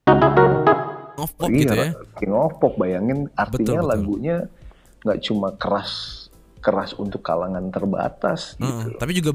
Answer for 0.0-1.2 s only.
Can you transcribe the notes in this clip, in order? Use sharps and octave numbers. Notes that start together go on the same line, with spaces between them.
C#2 D#4 F#4
C#2 E4 G#4
F#3 F#4 A#4
D#3
E4 G#4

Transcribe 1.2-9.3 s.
of Pop iya, gitu ya. King of Pop bayangin artinya Betul, betul. lagunya nggak cuma keras keras untuk kalangan terbatas Heeh, gitu tapi juga